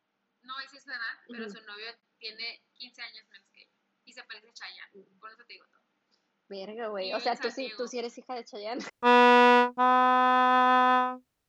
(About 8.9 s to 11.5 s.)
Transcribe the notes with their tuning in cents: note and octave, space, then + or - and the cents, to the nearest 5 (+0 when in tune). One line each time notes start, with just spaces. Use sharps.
B3 -15
B3 +40